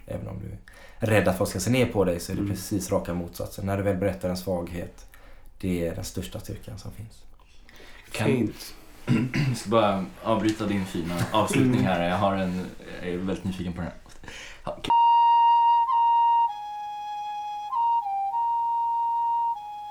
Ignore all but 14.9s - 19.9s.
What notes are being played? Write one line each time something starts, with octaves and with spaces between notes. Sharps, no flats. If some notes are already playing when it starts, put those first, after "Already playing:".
Already playing: A#5
C6
A#5
G#5
C6
A#5
G#5
G5
A#5
G#5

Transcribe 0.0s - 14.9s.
Även om du är rädd att folk ska se ner på dig så är det Mm. precis raka motsatsen. När du väl berättar en svaghet, det är den största styrkan som finns. Kan, Fint. jag ska bara avbryta din fina avslutning här. Jag, har en, jag är väldigt nyfiken på den här.